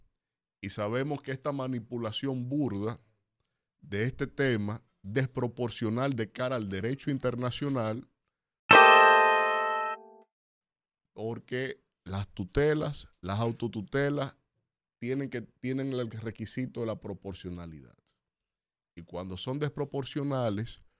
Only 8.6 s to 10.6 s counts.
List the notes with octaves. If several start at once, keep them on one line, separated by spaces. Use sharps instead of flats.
A3 A#3 G4 A4 C5 D#5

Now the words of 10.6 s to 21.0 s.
porque las tutelas, las autotutelas, tienen, que, tienen el requisito de la proporcionalidad. Y cuando son desproporcionales,